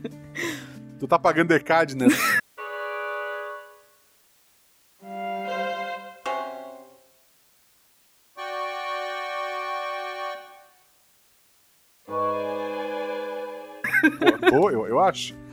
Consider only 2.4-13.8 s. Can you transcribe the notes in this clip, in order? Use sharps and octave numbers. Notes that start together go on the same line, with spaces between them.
G#4 B4 C#5 D5
G3 F5
C5
C3 C#4 F#4 C5
F#4 D5 G5 C#6
G#2 B4 C5 D5 G#5 C#6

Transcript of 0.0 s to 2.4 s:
tu tá pagando ECAD, né?